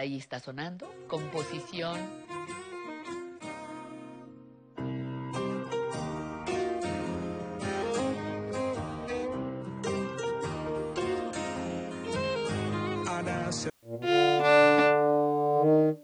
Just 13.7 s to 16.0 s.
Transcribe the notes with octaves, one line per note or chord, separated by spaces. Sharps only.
A#2
B2
D3 F4
D4
D#3